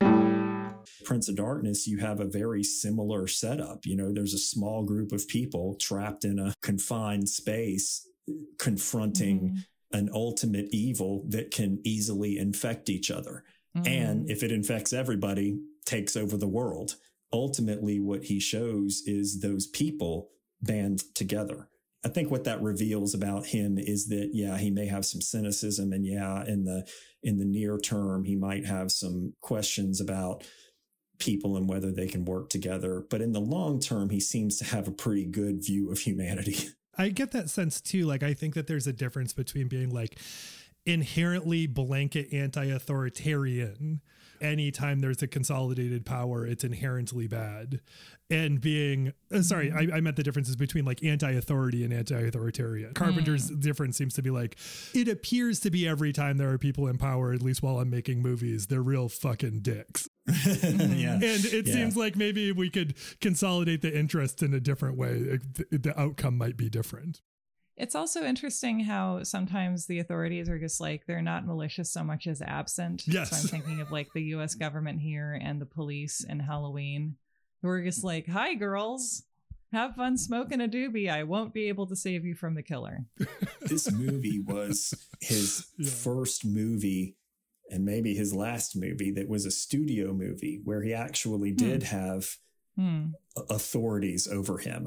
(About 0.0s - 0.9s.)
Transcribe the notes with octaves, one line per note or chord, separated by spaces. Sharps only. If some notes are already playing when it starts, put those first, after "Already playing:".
A2 G3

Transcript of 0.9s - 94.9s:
Prince of Darkness, you have a very similar setup. You know, there's a small group of people trapped in a confined space confronting mm-hmm. an ultimate evil that can easily infect each other. Mm-hmm. And if it infects everybody, takes over the world. Ultimately, what he shows is those people band together. I think what that reveals about him is that, yeah, he may have some cynicism and yeah, in the, in the near term, he might have some questions about people and whether they can work together. But in the long term, he seems to have a pretty good view of humanity. I get that sense too. Like, I think that there's a difference between being like, inherently blanket anti-authoritarian anytime there's a consolidated power it's inherently bad and being uh, sorry I, I, meant the differences between like anti-authority and anti-authoritarian carpenter's mm. difference seems to be like it appears to be every time there are people in power at least while i'm making movies they're real fucking dicks yeah. And it yeah. seems like maybe we could consolidate the interest in a different way. The outcome might be different. It's also interesting how sometimes the authorities are just like they're not malicious so much as absent. Yes. So I'm thinking of like the US government here and the police and Halloween who are just like, Hi girls, have fun smoking a doobie. I won't be able to save you from the killer. this movie was his yeah. first movie and maybe his last movie that was a studio movie where he actually did hmm. have hmm. authorities over him.